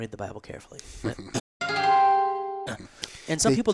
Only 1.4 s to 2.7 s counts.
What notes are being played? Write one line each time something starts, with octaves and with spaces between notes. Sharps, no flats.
F5
G#4
G4
C6